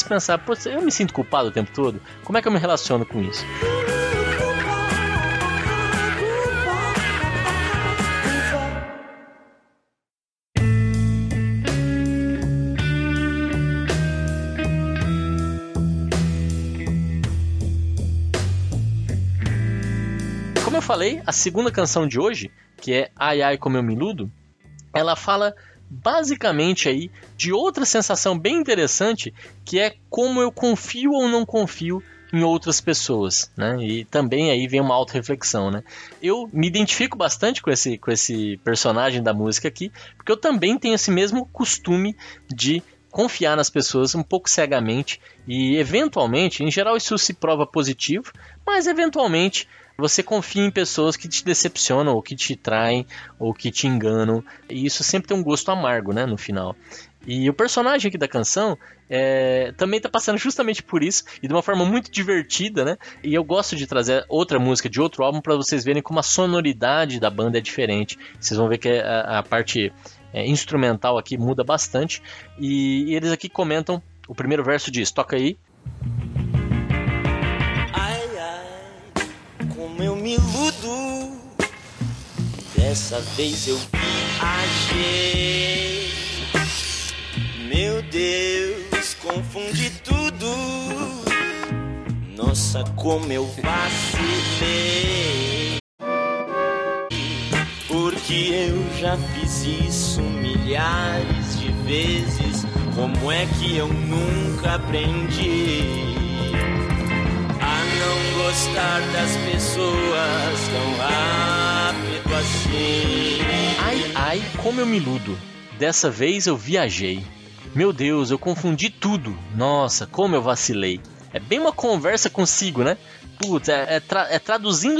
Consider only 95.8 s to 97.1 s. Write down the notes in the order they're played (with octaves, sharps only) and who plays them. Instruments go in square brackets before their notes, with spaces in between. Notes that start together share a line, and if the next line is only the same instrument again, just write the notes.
[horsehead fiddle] B3 D5
G4 C#5